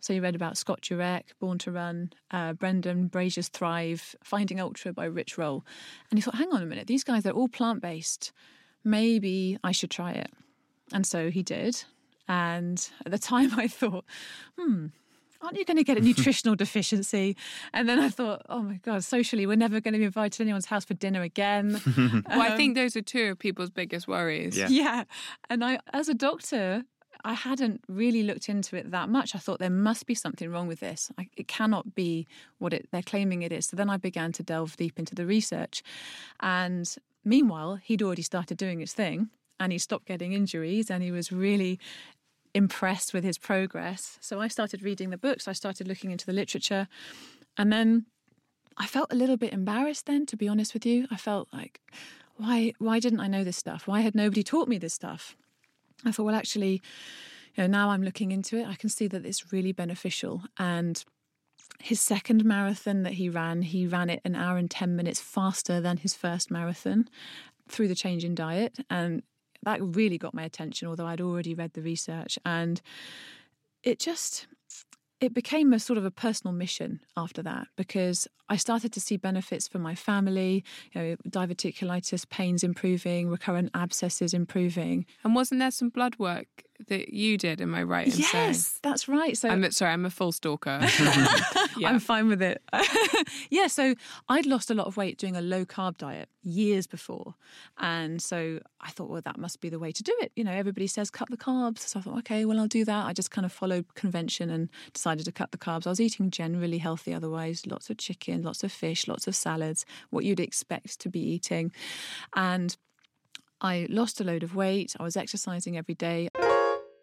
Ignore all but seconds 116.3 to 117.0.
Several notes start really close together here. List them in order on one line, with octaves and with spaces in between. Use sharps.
C5 F4 A#4 G#4 C#5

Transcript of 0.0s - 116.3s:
So he read about Scott Jurek, Born to Run, uh, Brendan Brazier's Thrive, Finding Ultra by Rich Roll. And he thought, hang on a minute, these guys are all plant based. Maybe I should try it. And so he did. And at the time, I thought, hmm, aren't you going to get a nutritional deficiency? And then I thought, oh my God, socially, we're never going to be invited to anyone's house for dinner again. well, um, I think those are two of people's biggest worries. Yeah. yeah. And I, as a doctor, I hadn't really looked into it that much. I thought there must be something wrong with this. I, it cannot be what it, they're claiming it is. So then I began to delve deep into the research. And meanwhile, he'd already started doing his thing and he stopped getting injuries and he was really impressed with his progress. So I started reading the books, I started looking into the literature, and then I felt a little bit embarrassed then, to be honest with you. I felt like, why, why didn't I know this stuff? Why had nobody taught me this stuff? I thought, well, actually, you know, now I'm looking into it, I can see that it's really beneficial. And his second marathon that he ran, he ran it an hour and 10 minutes faster than his first marathon through the change in diet. And that really got my attention, although I'd already read the research. And it just, it became a sort of a personal mission after that because I started to see benefits for my family, you know, diverticulitis, pains improving, recurrent abscesses improving. And wasn't there some blood work that you did? Am I right? In yes, saying? that's right. So I'm sorry, I'm a full stalker. I'm fine with it. yeah, so I'd lost a lot of weight doing a low carb diet years before. And so I thought, well, that must be the way to do it. You know, everybody says cut the carbs. So I thought, okay, well, I'll do that. I just kind of followed convention and decided to cut the carbs. I was eating generally healthy otherwise, lots of chicken, lots of fish, lots of salads, what you'd expect to be eating. And I lost a load of weight. I was exercising every day.